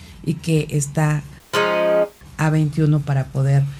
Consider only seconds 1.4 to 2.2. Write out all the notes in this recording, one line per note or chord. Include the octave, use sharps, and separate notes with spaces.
F3 G#3 C#4 D#4